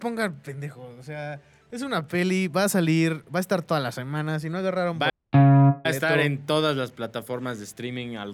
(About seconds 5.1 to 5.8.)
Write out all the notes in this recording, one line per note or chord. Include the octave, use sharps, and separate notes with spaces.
C#3